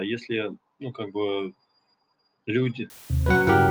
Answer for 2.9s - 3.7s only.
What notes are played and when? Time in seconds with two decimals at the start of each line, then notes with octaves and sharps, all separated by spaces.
3.10 D#2 C3
3.26 A2 F#3 C#4 B4 F#5
3.47 G2 C#3 E4 G4 A#4 F#5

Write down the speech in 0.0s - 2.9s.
если, ну, как бы люди,